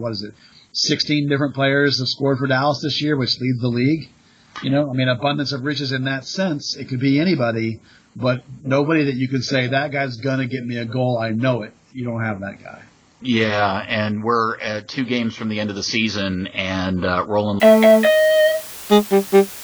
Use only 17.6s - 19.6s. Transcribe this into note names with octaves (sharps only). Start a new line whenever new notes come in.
A3 E5
E5
D#5
G#3
G3
G3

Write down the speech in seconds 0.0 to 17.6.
What is it? 16 different players have scored for Dallas this year, which leads the league. You know, I mean, abundance of riches in that sense. It could be anybody, but nobody that you could say that guy's gonna get me a goal. I know it. You don't have that guy. Yeah, and we're at two games from the end of the season, and uh, Roland